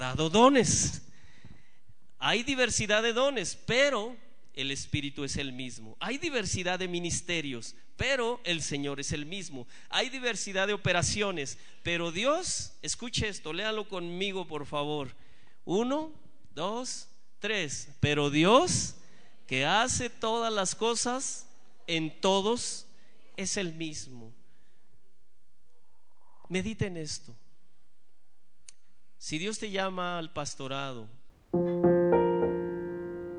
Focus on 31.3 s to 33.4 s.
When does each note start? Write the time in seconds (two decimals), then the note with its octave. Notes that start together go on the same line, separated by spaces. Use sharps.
31.54 F3
31.84 F3
32.12 A#4
32.42 A#4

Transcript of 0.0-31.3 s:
dado dones. Hay diversidad de dones, pero el Espíritu es el mismo. Hay diversidad de ministerios, pero el Señor es el mismo. Hay diversidad de operaciones, pero Dios, escuche esto, léalo conmigo por favor. Uno, dos, tres. Pero Dios, que hace todas las cosas en todos, es el mismo. Mediten esto. Si Dios te llama al pastorado,